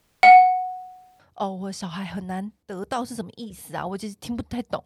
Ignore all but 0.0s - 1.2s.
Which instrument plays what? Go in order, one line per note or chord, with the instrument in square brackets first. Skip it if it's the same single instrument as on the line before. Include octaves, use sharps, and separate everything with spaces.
[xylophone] F#5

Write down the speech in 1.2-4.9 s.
哦，我小孩很难得到是什么意思啊？我其实听不太懂。